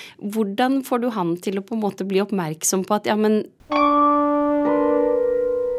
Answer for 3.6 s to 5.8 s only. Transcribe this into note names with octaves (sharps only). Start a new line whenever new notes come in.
D4 C#6 D6
A#4 B4 C6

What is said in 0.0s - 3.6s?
Hvordan får du han til å på en måte bli oppmerksom på at ja, men